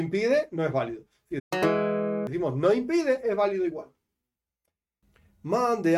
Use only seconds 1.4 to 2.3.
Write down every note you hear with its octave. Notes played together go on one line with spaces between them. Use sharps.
F#3
E3 G#3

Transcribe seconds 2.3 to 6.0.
decimos no impide, es válido igual. Mande